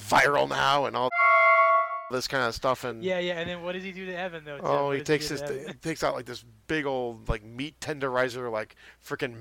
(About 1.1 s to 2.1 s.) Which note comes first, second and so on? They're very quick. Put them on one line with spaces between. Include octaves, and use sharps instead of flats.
F5 C#6 E5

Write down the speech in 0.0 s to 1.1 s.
viral now and all